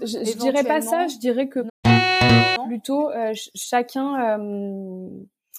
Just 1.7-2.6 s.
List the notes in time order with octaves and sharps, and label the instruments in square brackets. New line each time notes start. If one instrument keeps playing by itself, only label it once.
[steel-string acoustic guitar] A#2 [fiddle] F#4
[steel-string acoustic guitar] B2
A#2